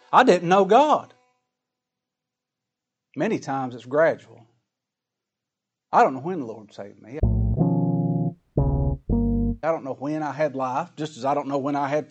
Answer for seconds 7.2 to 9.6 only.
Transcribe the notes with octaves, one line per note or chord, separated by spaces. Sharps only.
A#1 A2
B2 D#3 F3 C#4
D#1 B1 C#3
G1 A#3